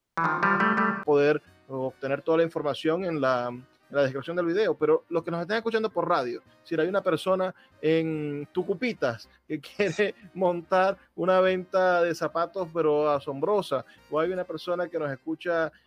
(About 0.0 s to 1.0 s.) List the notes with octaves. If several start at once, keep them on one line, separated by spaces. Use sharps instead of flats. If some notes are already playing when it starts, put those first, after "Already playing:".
E3
D#3 F3
F3 G3
G3 A3
G3 A3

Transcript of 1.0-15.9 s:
poder obtener toda la información en la, descripción del video. Pero los que nos están escuchando por radio, si hay una persona en Tucupitas que quiere montar una venta de zapatos, pero asombrosa, o hay una persona que nos escucha